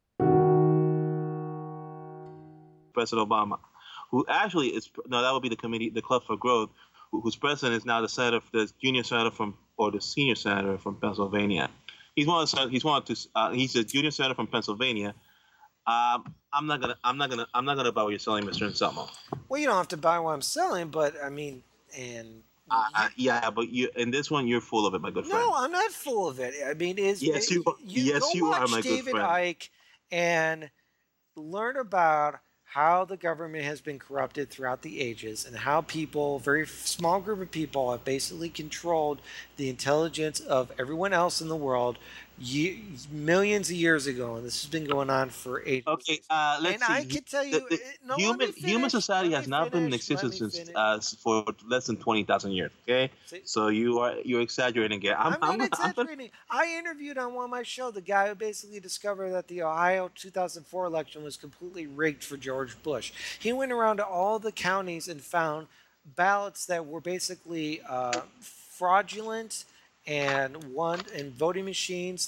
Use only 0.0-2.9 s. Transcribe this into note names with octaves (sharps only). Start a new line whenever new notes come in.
D#3 F#4